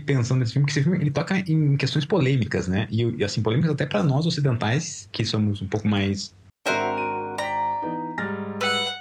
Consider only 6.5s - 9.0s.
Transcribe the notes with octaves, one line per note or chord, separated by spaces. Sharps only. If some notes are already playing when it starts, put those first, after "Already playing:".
G#1 C4 D4 F#4 A#4 C5 E5 F#5
D7 D#7
D5 G5 A#5 B6
E3 B3 D#4
G#2 G3 F6 A6 A#6
B4 F#5 E6